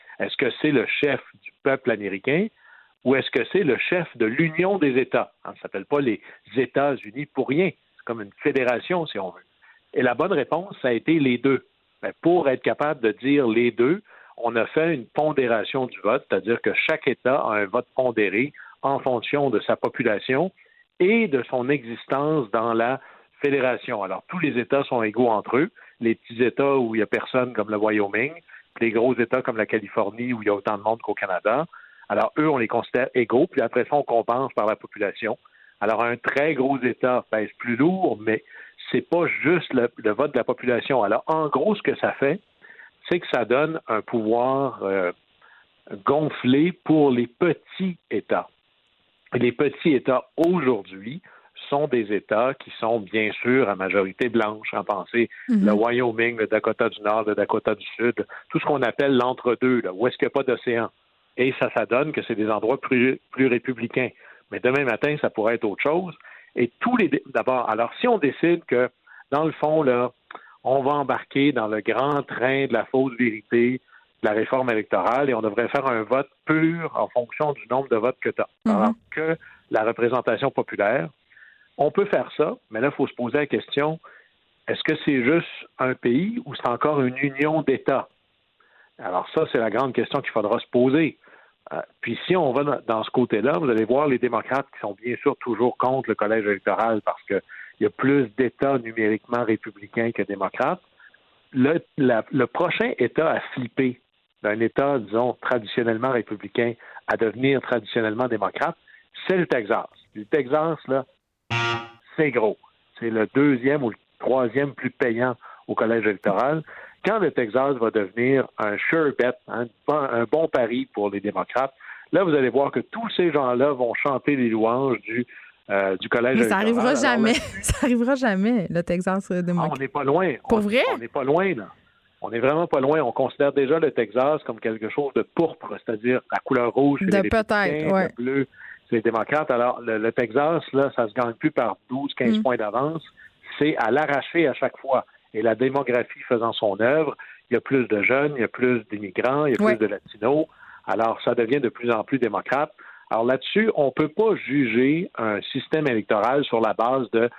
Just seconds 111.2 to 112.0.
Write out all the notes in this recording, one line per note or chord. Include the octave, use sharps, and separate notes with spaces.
A#2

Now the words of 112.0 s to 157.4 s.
c'est gros. C'est le deuxième ou le troisième plus payant au collège électoral. Quand le Texas va devenir un sure bet, un bon pari pour les démocrates, là, vous allez voir que tous ces gens-là vont chanter les louanges du euh, du collège Mais ça arrivera jamais. ça arrivera jamais, le Texas démocrate. Ah, on n'est pas loin. Pour vrai? On n'est pas loin, là. On n'est vraiment pas loin. On considère déjà le Texas comme quelque chose de pourpre, c'est-à-dire la couleur rouge, de peut-être, ouais. le bleu, c'est les démocrates. Alors, le, Texas, là, ça se gagne plus par 12, 15 mm. points d'avance. C'est à l'arracher à chaque fois. Et la démographie faisant son œuvre, il y a plus de jeunes, il y a plus d'immigrants, il y a plus de latinos. Alors, ça devient de plus en plus démocrate. Alors là-dessus, on ne peut pas juger un système électoral sur la base de